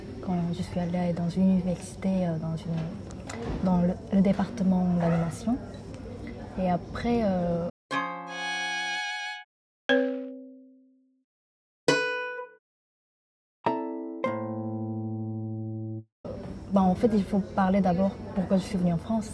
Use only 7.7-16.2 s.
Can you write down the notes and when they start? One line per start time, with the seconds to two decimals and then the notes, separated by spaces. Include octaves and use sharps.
7.91 F3 C#4 C5
8.32 F#5 G#5
9.89 C4 B4 C#5
11.88 B4
13.66 C4 E4 A4 D5 E5 A#5
14.24 A2 A#3 C5